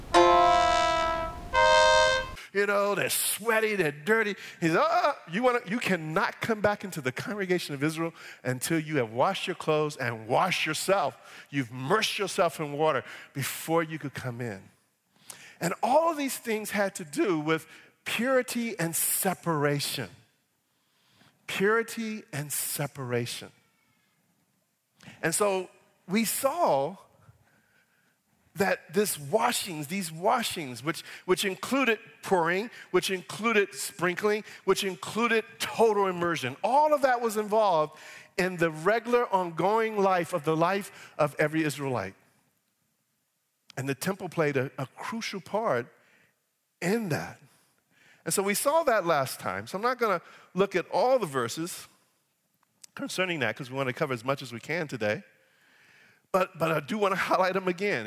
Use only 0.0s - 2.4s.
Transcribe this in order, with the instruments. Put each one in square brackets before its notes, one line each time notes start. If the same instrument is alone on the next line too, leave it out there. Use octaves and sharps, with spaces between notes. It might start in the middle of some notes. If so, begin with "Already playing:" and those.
[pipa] F3 F4 [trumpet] E4
[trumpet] C5 [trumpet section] D#5 A#5